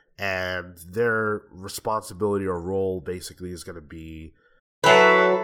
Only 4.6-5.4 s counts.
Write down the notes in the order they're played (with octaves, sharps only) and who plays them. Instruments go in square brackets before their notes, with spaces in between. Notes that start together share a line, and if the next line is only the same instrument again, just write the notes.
[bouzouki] F#3 B4 [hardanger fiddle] E4 A4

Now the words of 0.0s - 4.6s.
and their responsibility or role basically is going to be